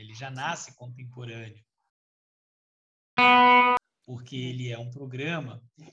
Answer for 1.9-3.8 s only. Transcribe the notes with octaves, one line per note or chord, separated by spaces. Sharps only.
B3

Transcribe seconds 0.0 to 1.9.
ele já nasce contemporâneo,